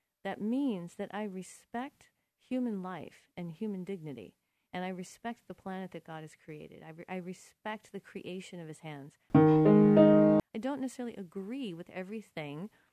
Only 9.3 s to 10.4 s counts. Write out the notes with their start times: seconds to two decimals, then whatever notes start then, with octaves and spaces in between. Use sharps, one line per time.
9.35 D#3
9.65 G#3
9.97 D#4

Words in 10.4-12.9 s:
I don't necessarily agree with everything